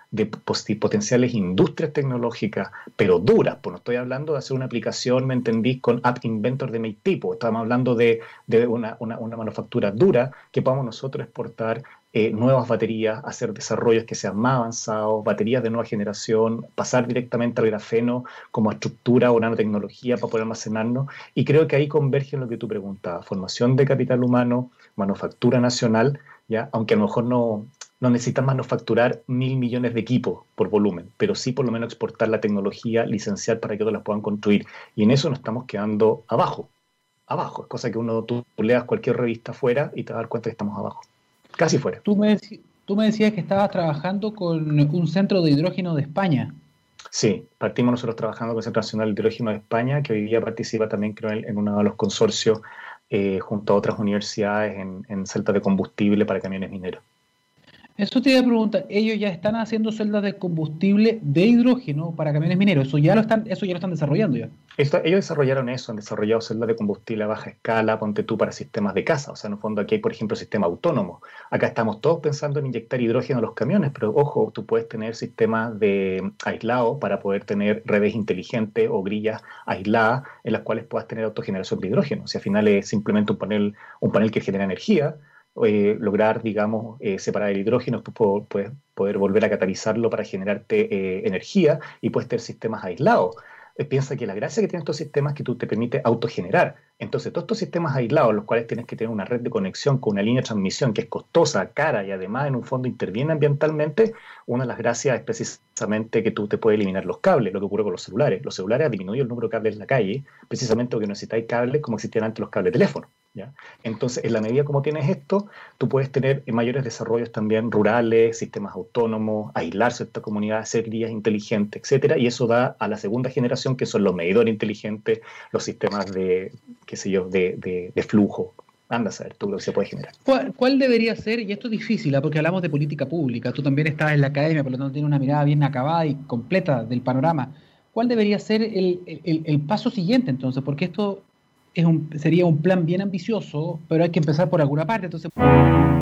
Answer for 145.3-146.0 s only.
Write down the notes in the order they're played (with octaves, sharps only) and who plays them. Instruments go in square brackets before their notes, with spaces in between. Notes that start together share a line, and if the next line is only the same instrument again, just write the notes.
[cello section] E2 C#3 E3 B3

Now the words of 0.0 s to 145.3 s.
de potenciales industrias tecnológicas, pero duras, pues no estoy hablando de hacer una aplicación, me entendís, con App Inventor de mi tipo, estamos hablando de, una, manufactura dura que podamos nosotros exportar eh, nuevas baterías, hacer desarrollos que sean más avanzados, baterías de nueva generación, pasar directamente al grafeno como estructura o nanotecnología para poder almacenarnos. Y creo que ahí converge en lo que tú preguntabas, formación de capital humano, manufactura nacional, ¿ya? aunque a lo mejor no, no necesitan manufacturar mil millones de equipos por volumen, pero sí por lo menos exportar la tecnología, licenciar para que otros las puedan construir. Y en eso nos estamos quedando abajo, abajo. Es cosa que uno, tú leas cualquier revista fuera y te vas a dar cuenta que estamos abajo, casi fuera. Tú me, tú me decías que estabas trabajando con un centro de hidrógeno de España. Sí, partimos nosotros trabajando con el Centro Nacional de Hidrógeno de España, que hoy día participa también, creo, en uno de los consorcios eh, junto a otras universidades en, en celdas de combustible para camiones mineros. Eso te iba a preguntar, ellos ya están haciendo celdas de combustible de hidrógeno para camiones mineros, eso ya lo están, eso ya lo están desarrollando ya. ellos desarrollaron eso, han desarrollado celdas de combustible a baja escala, ponte tú para sistemas de casa, o sea, en el fondo aquí hay, por ejemplo, sistema autónomo. Acá estamos todos pensando en inyectar hidrógeno a los camiones, pero ojo, tú puedes tener sistemas de aislado para poder tener redes inteligentes o grillas aisladas en las cuales puedas tener autogeneración de hidrógeno. O sea, al final es simplemente un panel, un panel que genera energía eh, lograr, digamos, eh, separar el hidrógeno, puedes poder volver a catalizarlo para generarte eh, energía y puedes tener sistemas aislados. piensa que la gracia que tienen estos sistemas es que tú te permite autogenerar. Entonces, todos estos sistemas aislados, los cuales tienes que tener una red de conexión con una línea de transmisión que es costosa, cara y además en un fondo interviene ambientalmente, una de las gracias es precisamente que tú te puedes eliminar los cables, lo que ocurre con los celulares. Los celulares han disminuido el número de cables en la calle, precisamente porque necesitáis cables como existían antes los cables de teléfono. Entonces, en la medida como tienes esto, tú puedes tener mayores desarrollos también rurales, sistemas autónomos, aislar ciertas comunidades, hacer grillas inteligentes, etcétera, y eso da a la segunda generación, que son los medidores inteligentes, los sistemas de, qué sé yo, de, flujo, anda a saber tú lo que se puede generar. ¿Cuál, debería ser, y esto es difícil, ¿ah? porque hablamos de política pública, tú también estás en la academia, por lo tanto tienes una mirada bien acabada y completa del panorama, ¿cuál debería ser el, paso siguiente entonces? Porque esto es un, sería un plan bien ambicioso, pero hay que empezar por alguna parte, entonces